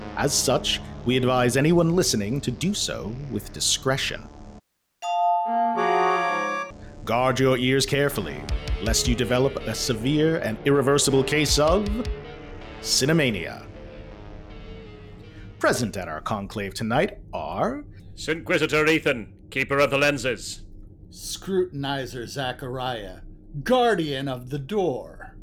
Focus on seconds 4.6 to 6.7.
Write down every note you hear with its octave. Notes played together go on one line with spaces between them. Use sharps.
F5 A5 D#6
A#3
F3 F#4 G#4 C#5 A#5 D6
G#2